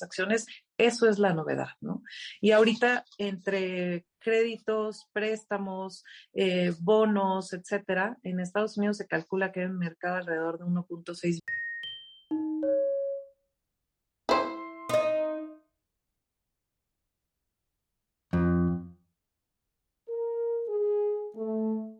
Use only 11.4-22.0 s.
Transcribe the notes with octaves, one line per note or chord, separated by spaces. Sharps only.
A#6
G7
D#4
C#5
E4 C5 E5 C6
D#4 D#5
F2
A#4
G#4
A3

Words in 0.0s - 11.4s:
acciones, eso es la novedad, ¿no? Y ahorita entre créditos, préstamos, eh, bonos, etcétera, en Estados Unidos se calcula que hay un mercado alrededor de 1.6